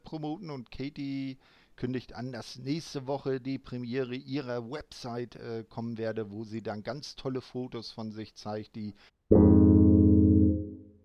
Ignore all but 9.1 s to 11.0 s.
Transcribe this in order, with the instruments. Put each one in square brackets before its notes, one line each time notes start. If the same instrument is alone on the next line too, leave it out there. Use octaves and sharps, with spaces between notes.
[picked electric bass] F2 G#2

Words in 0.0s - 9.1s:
promoten und Katie kündigt an, dass nächste Woche die Premiere ihrer Website äh, kommen werde, wo sie dann ganz tolle Fotos von sich zeigt, die